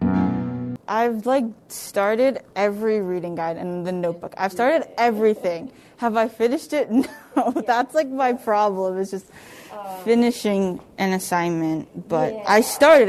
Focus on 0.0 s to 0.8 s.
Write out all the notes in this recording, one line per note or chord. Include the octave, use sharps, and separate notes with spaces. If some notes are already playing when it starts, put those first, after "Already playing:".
F#2 B2
A2